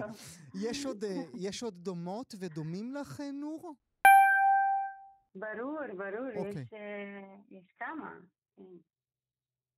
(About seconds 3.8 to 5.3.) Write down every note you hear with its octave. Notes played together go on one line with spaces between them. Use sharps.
G5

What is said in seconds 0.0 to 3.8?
"לא." יש עוד, אה, יש עוד דומות ודומים לך, אה, נור?